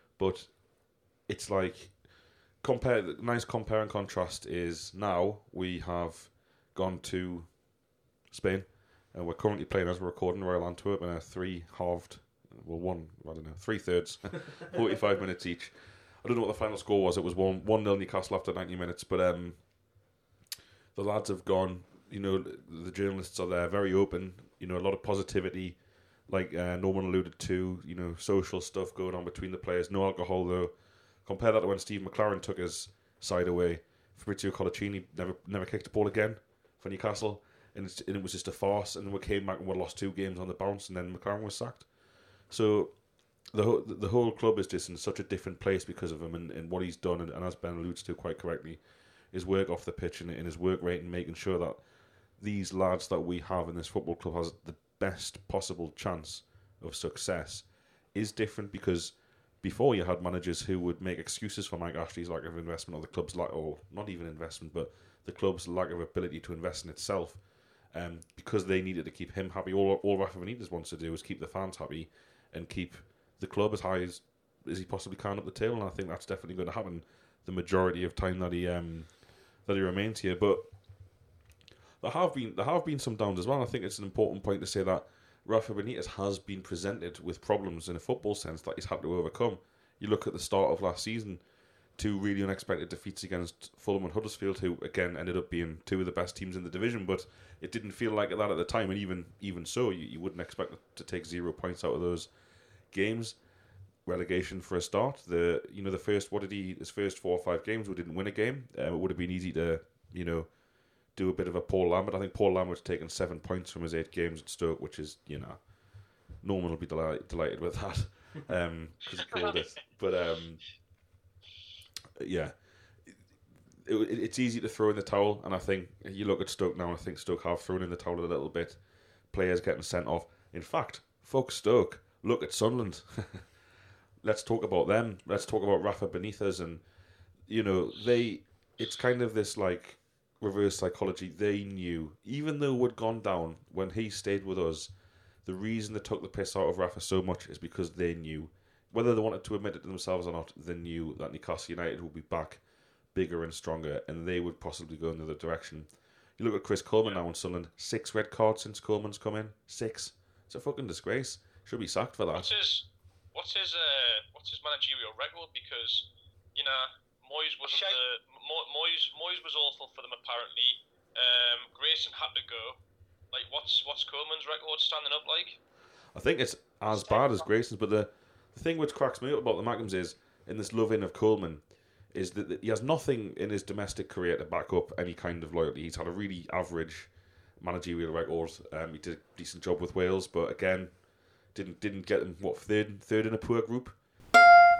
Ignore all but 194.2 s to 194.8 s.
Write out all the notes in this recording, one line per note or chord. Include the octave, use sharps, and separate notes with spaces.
F5